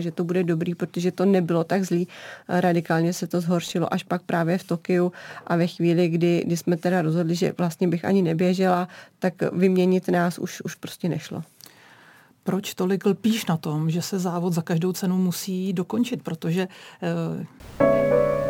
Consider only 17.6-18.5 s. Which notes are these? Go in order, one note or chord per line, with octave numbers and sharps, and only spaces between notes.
D3 G#3 B3 D4 C#5 E5
B4 D5